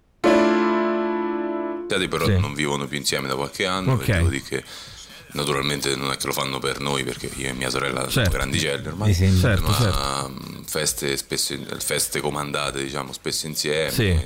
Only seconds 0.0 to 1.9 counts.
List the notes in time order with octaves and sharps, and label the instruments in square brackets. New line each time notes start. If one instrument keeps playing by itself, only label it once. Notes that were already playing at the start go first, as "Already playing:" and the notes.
[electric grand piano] A3 D4 E4 [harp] F4 D5